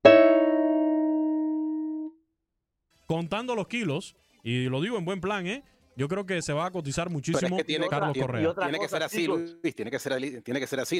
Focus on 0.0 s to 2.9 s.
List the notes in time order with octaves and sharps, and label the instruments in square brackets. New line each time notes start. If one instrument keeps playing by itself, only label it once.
[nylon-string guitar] D#4 E4 C#5 E5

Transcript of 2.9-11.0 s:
contando los kilos, y lo digo en buen plan, ¿eh? Yo creo que se va a cotizar Pero muchísimo es que tiene, Carlos Correa. tiene que ser así, Luis, tiene que ser, ali- tiene que ser así.